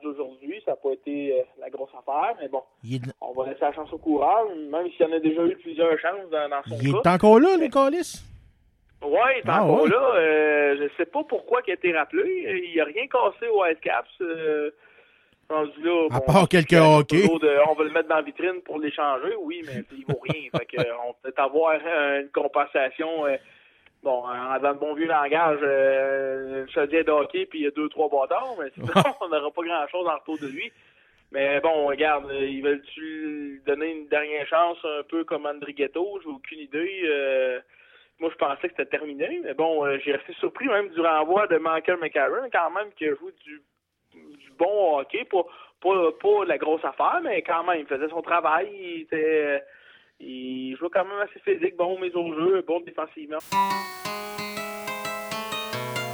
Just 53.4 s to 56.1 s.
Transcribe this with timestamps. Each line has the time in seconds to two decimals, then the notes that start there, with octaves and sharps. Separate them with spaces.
53.52 G3
53.70 F#4
54.05 G#3
54.38 G#3
54.57 E5
54.87 C5
55.05 E5
55.31 A3
55.52 D#5
55.73 B2
55.96 F5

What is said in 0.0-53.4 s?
d'aujourd'hui. Ça n'a pas été euh, la grosse affaire, mais bon, on va laisser la chance au coureur, même s'il y en a déjà eu plusieurs chances dans, dans son il cas. est encore là, les colis? Ouais, il est Ah, encore ouais. là. Euh, je sais pas pourquoi il a été rappelé. Il a rien cassé au Whitecaps. Euh, rendu là, À bon, part quelques hockey. de- on va le mettre dans la vitrine pour l'échanger, oui, mais il vaut rien. fait que, on peut peut-être avoir une compensation. euh, bon, en le bon vieux langage, euh, une chaudière de hockey, puis il y a deux, trois bâtards, mais sinon, on n'aura pas grand-chose en retour de lui. Mais bon, regarde, euh, ils veulent-tu lui donner une dernière chance, un peu comme Andrighetto? J'ai aucune idée. Euh, moi, je pensais que c'était terminé, mais bon, euh, j'ai resté surpris même du renvoi de Michael McCarron, quand même, qui a joué du, du bon hockey, pas, pas, pas la grosse affaire, mais quand même, il faisait son travail, il était... Il jouait quand même assez physique, bon mise au jeu, bon défensivement,